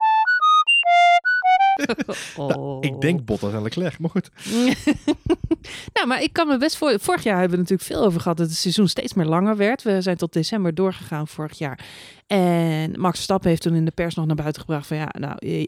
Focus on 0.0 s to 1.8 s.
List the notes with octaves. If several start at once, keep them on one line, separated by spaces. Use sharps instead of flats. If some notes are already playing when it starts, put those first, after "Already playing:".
A5
F#6
D#6
F7
F5
F#6
F#5
G5